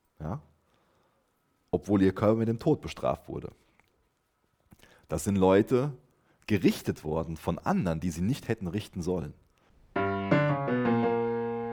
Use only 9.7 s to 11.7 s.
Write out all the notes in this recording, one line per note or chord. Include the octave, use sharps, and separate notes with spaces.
G2 G3
D3 D4
C#3 C#4
B2 B3
A#2 A#3
A#2 A#3